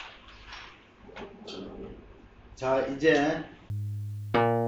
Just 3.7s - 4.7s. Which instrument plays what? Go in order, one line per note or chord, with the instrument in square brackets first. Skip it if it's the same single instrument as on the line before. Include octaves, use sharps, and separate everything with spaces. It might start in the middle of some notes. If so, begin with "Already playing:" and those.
Already playing: [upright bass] G#2
A#2